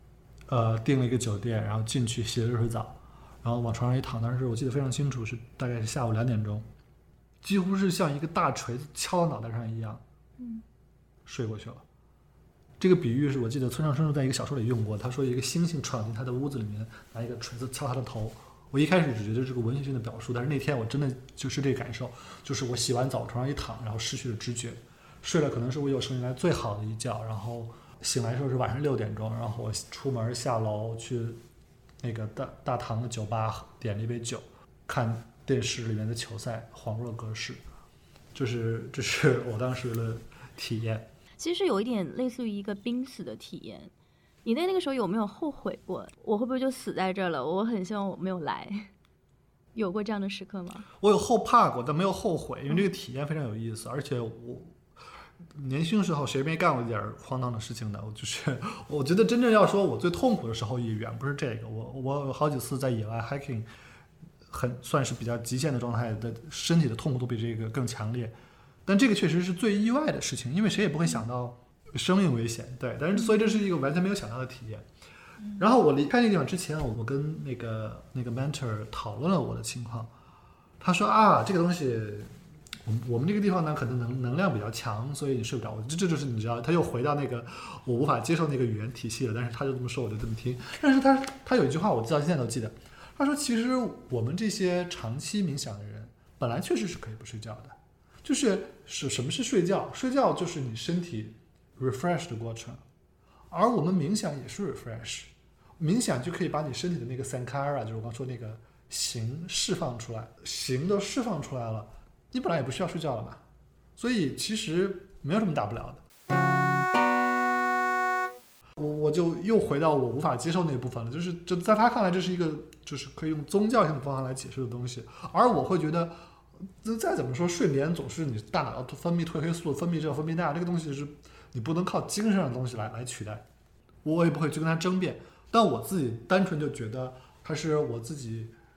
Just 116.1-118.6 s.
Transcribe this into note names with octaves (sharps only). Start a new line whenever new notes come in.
C#3 F3 F#4
B3 D5 A#5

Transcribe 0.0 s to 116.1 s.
呃，订了一个酒店，然后进去洗了热水澡，然后往床上一躺，当时我记得非常清楚，是大概是下午两点钟，几乎是像一个大锤子敲脑袋上一样，嗯，睡过去了。这个比喻是我记得村上春树在一个小说里用过，他说一个猩猩闯进他的屋子里面，拿一个锤子敲他的头。我一开始只觉得这个文学性的表述，但是那天我真的就是这个感受，就是我洗完澡床上一躺，然后失去了知觉，睡了可能是我有生以来最好的一觉，然后醒来的时候是晚上六点钟，然后我出门下楼去那个大大堂的酒吧点了一杯酒，看电视里面的球赛，恍若隔世，就 是这是我当时的体验。其实有一点类似于一个濒死的体验。你在那个时候有没有后悔过？我会不会就死在这儿了？我很希望我没有来。有过这样的时刻吗？我有后怕过，但没有后悔，因为这个体验非常有意思，而且我年轻时候谁没干过一点儿荒唐的事情呢？我就是，我觉得真正要说我最痛苦的时候，也远不是这个。我我好几次在野外 hiking，很算是比较极限的状态的，身体的痛苦都比这个更强烈。但这个确实是最意外的事情，因为谁也不会想到生命危险，对。但是所以这是一个完全没有想到的体验。然后我离开那个地方之前，我我跟那个那个 mentor 讨论了我的情况，他说啊，这个东西，我们我们这个地方呢，可能能能量比较强，所以你睡不着。这这就是你知道，他又回到那个我无法接受那个语言体系了。但是他就这么说，我就这么听。但是他他有一句话，我到现在都记得。他说，其实我们这些长期冥想的人，本来确实是可以不睡觉的。就是是什么是睡觉？睡觉就是你身体 refresh 的过程，而我们冥想也是 refresh。冥想就可以把你身体的那个 sankara，就是我刚说那个 形释放出来，形都释放出来了，你本来也不需要睡觉了嘛，所以其实没有什么大不了的。